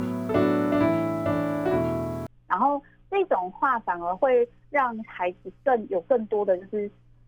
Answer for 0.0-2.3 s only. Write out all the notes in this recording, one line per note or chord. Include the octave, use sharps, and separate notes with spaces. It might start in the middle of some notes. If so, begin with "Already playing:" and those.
Already playing: A2 F#3 B3 E4
A4
A2 F#3 B3 D4 F#4
D4
A2 E3 A3 E4
A2 E3 A3 D4
F#4
E2 B2 A3 E4